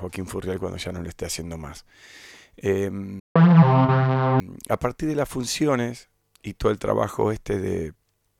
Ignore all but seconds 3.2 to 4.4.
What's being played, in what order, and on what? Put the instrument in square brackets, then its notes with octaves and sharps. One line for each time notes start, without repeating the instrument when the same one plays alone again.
[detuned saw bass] E3
F3
E3
C3
C3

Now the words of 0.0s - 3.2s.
Joaquín Furriel cuando ya no lo esté haciendo más. Eh,